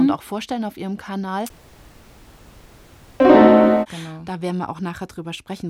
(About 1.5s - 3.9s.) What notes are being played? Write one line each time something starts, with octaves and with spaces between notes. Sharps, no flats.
A3 C4 D#4 F#4